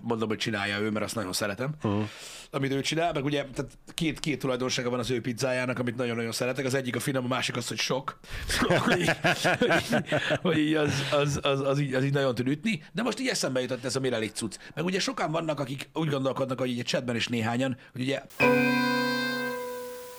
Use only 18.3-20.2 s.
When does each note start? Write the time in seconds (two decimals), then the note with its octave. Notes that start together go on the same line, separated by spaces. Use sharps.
18.40 C#3 B3 B4 C5 D7 D#7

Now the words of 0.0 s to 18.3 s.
mondom, hogy csinálja ő, mert azt nagyon szeretem, uh-huh. amit ő csinál, meg ugye tehát két, két tulajdonsága van az ő pizzájának, amit nagyon-nagyon szeretek, az egyik a finom, a másik az, hogy sok, hogy, így- hogy így az, az, az, az, így, az így nagyon tud ütni, de most így eszembe jutott ez a Mirelit cucc. Meg ugye sokan vannak, akik úgy gondolkodnak, hogy így a chatben is néhányan, hogy ugye